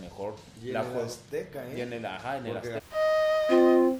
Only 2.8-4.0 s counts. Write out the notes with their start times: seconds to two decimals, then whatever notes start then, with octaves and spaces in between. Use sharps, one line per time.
2.93 D#5
3.50 C4 F4